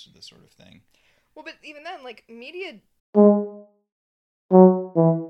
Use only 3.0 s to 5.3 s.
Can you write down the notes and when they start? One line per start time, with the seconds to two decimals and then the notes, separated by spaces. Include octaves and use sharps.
3.16 G#3
4.52 F#3
4.96 E3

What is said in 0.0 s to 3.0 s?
to this sort of thing. Well, but even then, like media